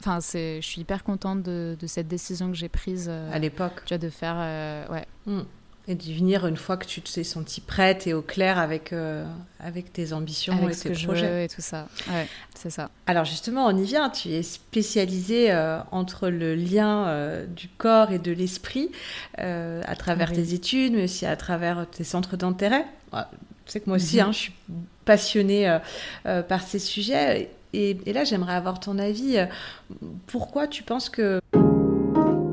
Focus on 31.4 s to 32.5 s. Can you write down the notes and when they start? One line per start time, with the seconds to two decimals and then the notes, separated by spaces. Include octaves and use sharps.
31.53 D#2 C#3 F3 G#3 G#4
32.15 D#4
32.27 F4